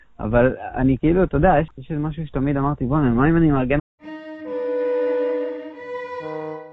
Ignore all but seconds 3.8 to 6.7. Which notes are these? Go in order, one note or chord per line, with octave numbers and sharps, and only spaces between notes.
D#4
D4 D#4 B4
B4
D#3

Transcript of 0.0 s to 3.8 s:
אבל אני כאילו, אתה יודע, יש, איזה משהו שתמיד אמרתי, בוא'נה, מה אם אני מארגן